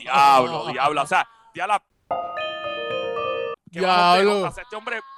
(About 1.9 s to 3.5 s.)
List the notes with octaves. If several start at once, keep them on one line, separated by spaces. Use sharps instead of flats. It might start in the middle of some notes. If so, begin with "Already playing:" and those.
F5 D#6
D#5 A6 D#7 G7
D5 D#6
A#4
C5 A6 D#7 G7
A#4
D5 D6
C5
A#4